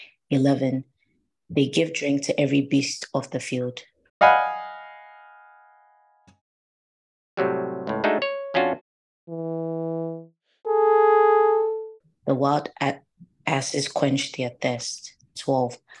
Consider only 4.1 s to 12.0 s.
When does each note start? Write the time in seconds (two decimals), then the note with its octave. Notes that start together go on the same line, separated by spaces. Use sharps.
4.21 D#5 F5 F#5 G#5 B5
7.37 A2 C3 F#3 G3
7.87 C#2 A2
8.04 G#3 A3 D4 D#4 F#4 A4
8.22 C#5
8.54 F2 C#4 D4 F4 F#4
9.30 E3
10.67 G#4 A4